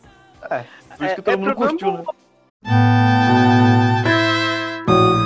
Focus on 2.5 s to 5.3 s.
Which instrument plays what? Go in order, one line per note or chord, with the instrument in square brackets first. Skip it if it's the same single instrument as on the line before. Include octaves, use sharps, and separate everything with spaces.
[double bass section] A2 [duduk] B3 [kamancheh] G5 A5
[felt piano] B2
[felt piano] E4 G#6 A6 [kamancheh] C5 E5
[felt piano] A#1 A2 [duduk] F#4 [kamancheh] D#6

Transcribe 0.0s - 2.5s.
Por isso que todo mundo problema- curtiu, né?